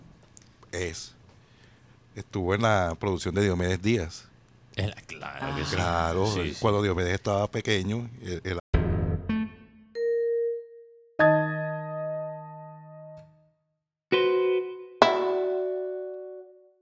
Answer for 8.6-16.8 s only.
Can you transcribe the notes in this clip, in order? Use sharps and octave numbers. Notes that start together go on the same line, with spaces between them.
D#1 G#1 F2
A3
A#4
D#3 D#5 A5 D#6 G#6 A6
F#4 B4 C5
E4 F#4 D5